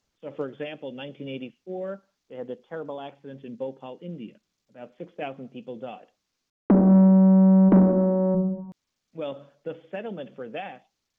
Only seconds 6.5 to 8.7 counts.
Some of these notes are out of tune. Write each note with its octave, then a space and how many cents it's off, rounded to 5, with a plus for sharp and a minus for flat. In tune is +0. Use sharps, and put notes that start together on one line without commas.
F#3 +45
F#3 +20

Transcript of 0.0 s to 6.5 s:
So, for example, 1984, they had the terrible accident in Bhopal, India. About 6,000 people died.